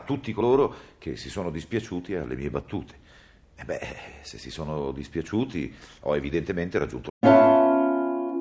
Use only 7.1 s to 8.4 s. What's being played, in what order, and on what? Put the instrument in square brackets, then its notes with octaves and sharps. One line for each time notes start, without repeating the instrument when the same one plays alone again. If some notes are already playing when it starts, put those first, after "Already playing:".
[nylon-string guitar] B3 C#4 F4 E5 A5